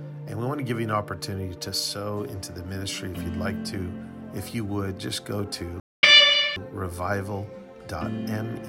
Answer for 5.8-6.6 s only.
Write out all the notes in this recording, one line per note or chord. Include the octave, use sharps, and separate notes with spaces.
D5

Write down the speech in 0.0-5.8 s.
And we want to give you an opportunity to sow into the ministry if you'd like to. If you would, just go to